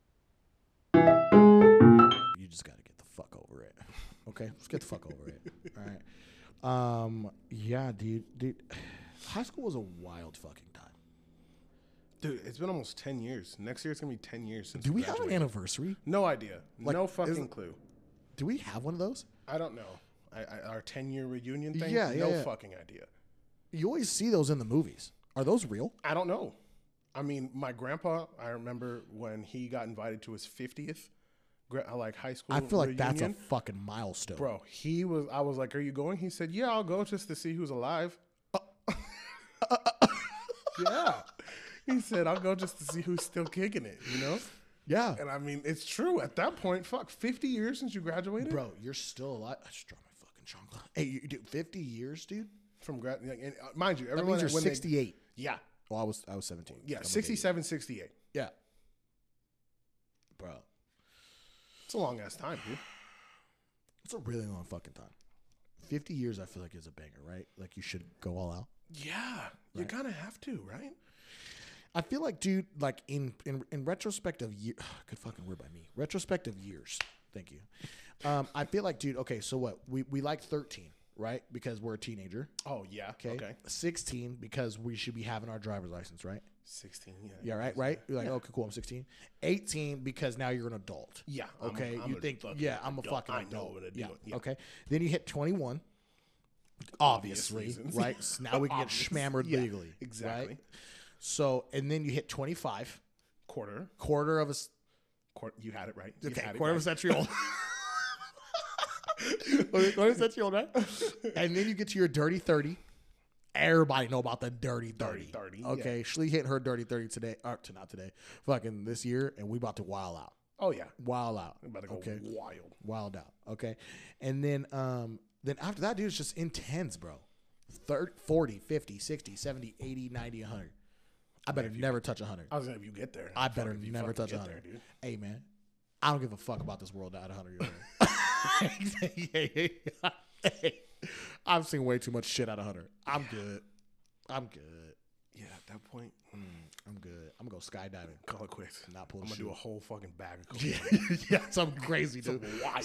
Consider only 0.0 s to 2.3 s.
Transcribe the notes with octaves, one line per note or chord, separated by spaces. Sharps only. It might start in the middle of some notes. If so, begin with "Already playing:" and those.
E3
E5
G#3
A4
A#2
E6
G7